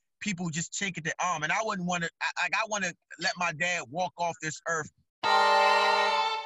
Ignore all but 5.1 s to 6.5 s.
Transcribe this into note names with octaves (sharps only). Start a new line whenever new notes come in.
G#3 A4 A#4 D5 D#5 G5 C6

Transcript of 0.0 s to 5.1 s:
people just chink at their arm, and I wouldn't want to. Like I want to let my dad walk off this earth